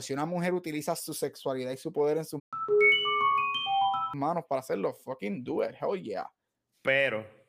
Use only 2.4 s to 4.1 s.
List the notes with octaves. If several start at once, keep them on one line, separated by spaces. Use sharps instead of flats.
E6
G#4
C#7
F#7
D6
C#6
D#7
G7
G5
B5
E6